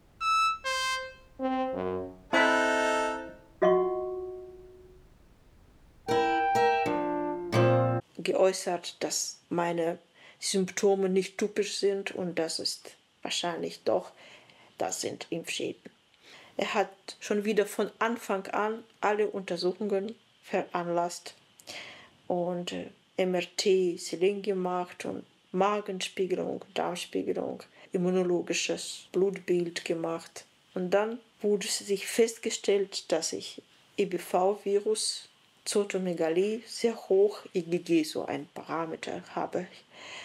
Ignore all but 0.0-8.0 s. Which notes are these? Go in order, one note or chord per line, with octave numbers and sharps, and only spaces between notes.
E6
C5
C4
F#2
C4 D#4 E4 A4 C5 F#6
F4 F#4 D#5 F#5 C6 C#6
E4 A#4 G5
A#4 E5
F3 D4
A#2 F3 C4 F4